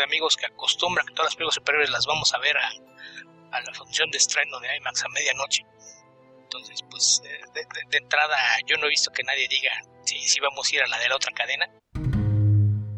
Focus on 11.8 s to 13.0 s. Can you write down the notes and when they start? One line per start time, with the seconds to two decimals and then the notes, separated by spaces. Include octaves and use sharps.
11.95 D#3
12.04 B2
12.13 G#2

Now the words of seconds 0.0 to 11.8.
de amigos que acostumbran que todas las películas superiores las vamos a ver a, la función de estreno de IMAX a medianoche. Entonces, pues de, entrada yo no he visto que nadie diga si, si vamos a ir a la de la otra cadena,